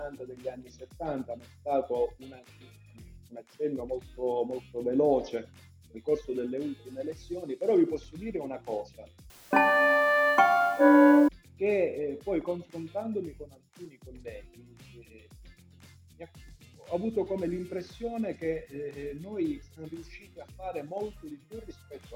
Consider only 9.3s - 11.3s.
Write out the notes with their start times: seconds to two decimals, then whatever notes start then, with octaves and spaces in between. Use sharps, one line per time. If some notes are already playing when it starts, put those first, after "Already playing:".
9.53 C#4 D5 A5
10.38 F5 G5 C#6
10.79 D4 B4 C#5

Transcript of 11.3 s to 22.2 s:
che eh, poi confrontandomi con alcuni colleghi eh, ho avuto come l'impressione che eh, noi siamo riusciti a fare molto di più rispetto